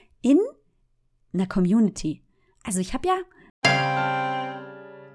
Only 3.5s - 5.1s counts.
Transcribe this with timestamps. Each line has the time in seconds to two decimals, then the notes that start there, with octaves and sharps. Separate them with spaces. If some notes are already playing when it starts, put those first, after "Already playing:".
3.65 C#3 G3 C4 F5 G#6
3.96 G3 A5 F6